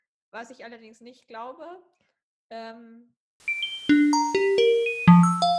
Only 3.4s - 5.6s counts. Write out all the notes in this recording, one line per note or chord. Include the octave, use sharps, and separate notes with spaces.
D7
G7
D4
A#5
G4
A#4
D#7
F3
E6
F5